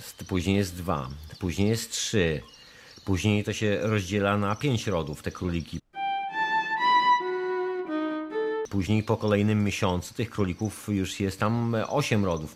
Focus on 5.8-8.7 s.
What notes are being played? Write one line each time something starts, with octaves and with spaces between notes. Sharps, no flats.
G5
A5
B5
F#4
D#4
A4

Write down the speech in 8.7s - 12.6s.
Później po kolejnym miesiącu tych królików już jest tam 8 rodów.